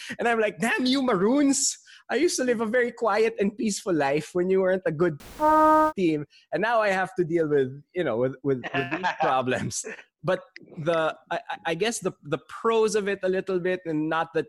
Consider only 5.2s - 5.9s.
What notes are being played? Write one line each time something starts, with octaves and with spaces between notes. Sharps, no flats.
D#4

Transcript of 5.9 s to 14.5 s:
team. And now I have to deal with, you know, with, with, with these problems. But the, I, I- guess the, the pros of it a little bit, and not that,